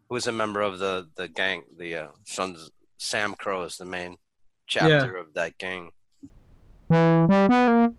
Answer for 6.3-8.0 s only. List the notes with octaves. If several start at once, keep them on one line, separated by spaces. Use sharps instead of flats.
E3
G3
B3
A#3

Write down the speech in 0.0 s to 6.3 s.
who was a member of the, the gang, the uh, Sons. SAMCRO is the main chapter of that gang.